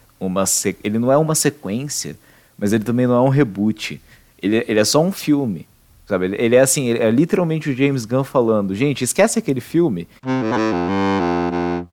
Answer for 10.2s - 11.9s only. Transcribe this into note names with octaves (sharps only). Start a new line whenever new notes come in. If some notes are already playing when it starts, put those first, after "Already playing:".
C3
A2
B2
A2
F2
G2
F2
F2